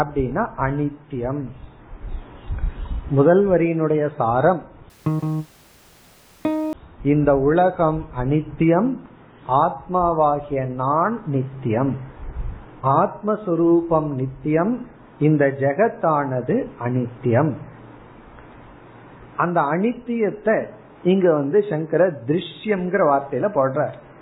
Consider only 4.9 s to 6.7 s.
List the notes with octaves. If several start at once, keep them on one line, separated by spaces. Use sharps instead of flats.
D#3
D#3
D#4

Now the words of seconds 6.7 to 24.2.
இந்த உலகம் அனித்தியம் ஆத்மாவாகிய நான் நித்தியம் ஆத்மஸ்வரூபம் நித்தியம் இந்த ஜெகத்தானது அனித்தியம் அந்த அனித்தியத்தை இங்க வந்து சங்கர திருஷ்யம்ங்கிற வார்த்தையில போடுற